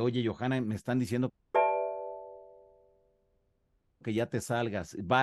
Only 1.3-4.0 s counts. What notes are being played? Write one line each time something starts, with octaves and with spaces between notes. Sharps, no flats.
G4 B4 D5 E5 A5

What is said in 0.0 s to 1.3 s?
oye, Johanna, me están diciendo